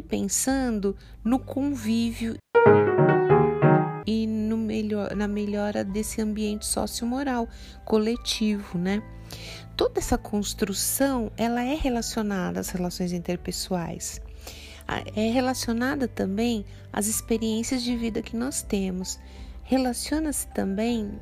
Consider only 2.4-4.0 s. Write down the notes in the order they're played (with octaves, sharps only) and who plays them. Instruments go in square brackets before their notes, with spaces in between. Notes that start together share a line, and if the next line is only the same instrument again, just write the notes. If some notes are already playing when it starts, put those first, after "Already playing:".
[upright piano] A#4
G#2 G#4
F#4
D#3 F#3
F#4
D#2 G#4
D#3 F#3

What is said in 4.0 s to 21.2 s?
e no melhor, na melhora desse ambiente sociomoral coletivo, né? Toda essa construção ela é relacionada às relações interpessoais. É relacionada também às experiências de vida que nós temos. Relaciona-se também